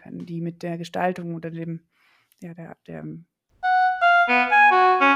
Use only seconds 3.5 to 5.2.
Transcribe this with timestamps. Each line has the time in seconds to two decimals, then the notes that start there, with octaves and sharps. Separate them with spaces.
3.63 F#5
4.02 F5
4.29 B3
4.51 G#5
4.71 F#4
5.01 C#4